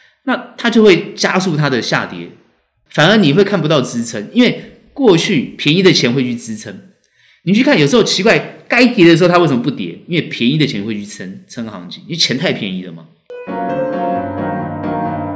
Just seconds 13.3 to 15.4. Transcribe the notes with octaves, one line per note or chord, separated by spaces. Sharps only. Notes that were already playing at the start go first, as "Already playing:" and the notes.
Already playing: B4
F#3 A#3 C#4 F4
D3 C5
F#3 A#3 C#4 F4
G2
D#3 F#3 A#3 D#4
G2
D#3 F#3 A#3 D#4
G2